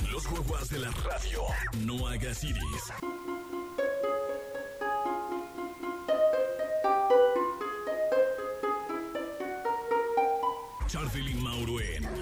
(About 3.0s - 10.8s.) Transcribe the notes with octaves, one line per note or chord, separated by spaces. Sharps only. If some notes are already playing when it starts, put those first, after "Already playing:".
F4
F4
F4
C#5
G#4
C#5
C#5
G#4
F4
F4
F4
F4
D#5
C5
D#5
G4
B4
F4
G#4
D#5
C5
G#4
G#4
E4
D5
F#4
A#4
A#4
G5
B5